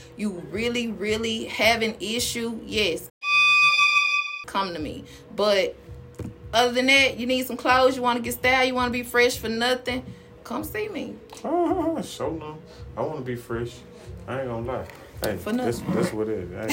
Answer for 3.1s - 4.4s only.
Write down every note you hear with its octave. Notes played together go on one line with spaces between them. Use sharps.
D6 D#7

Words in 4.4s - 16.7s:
come to me but other than that you need some clothes you want to get styled, you want to be fresh for nothing come see me Oh, so no. I want to be fresh. I ain't gonna lie. Hey, For that's, nothing. that's what it is.